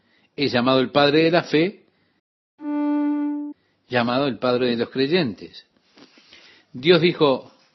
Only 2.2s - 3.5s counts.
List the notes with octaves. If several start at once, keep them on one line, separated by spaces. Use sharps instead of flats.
D4